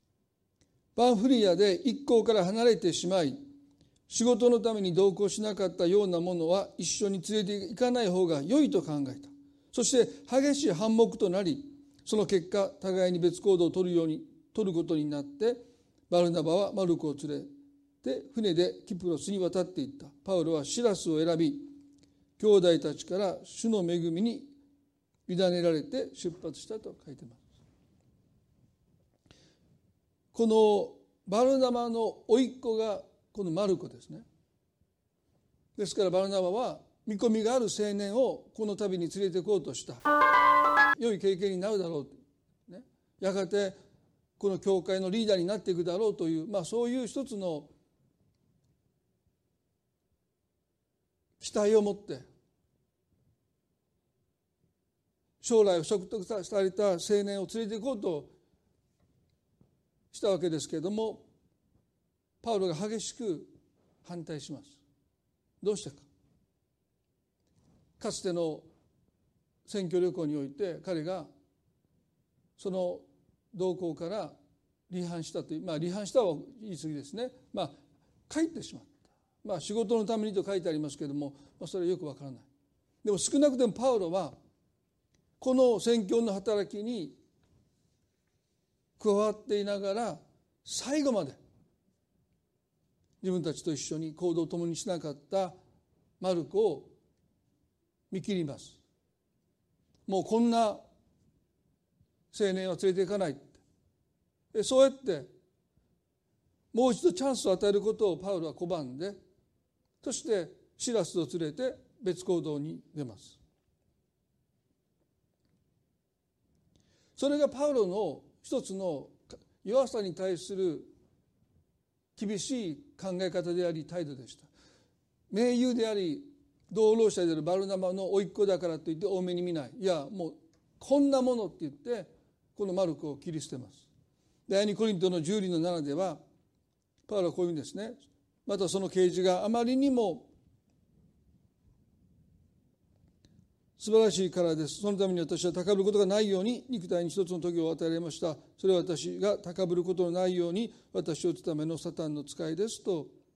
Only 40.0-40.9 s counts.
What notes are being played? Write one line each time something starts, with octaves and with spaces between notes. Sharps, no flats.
D4
C5
B5
E6
G#5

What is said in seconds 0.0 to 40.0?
パンフリアで一行から離れてしまい仕事のために同行しなかったようなものは一緒に連れて行かない方が良いと考えた。そして激しい反目となりその結果互いに別行動を取るように取ることになってバルナバはマルコを連れて船でキプロスに渡っていった。パウロはシラスを選び兄弟たちから主の恵みに委ねられて出発したと書いています。このバルナバの甥っ子がこのマルコですね。ですからバルナバは見込みがある青年をこの旅に連れて行こうとした。